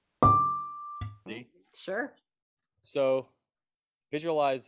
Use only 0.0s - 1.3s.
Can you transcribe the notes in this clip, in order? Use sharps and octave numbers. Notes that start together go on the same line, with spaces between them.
D6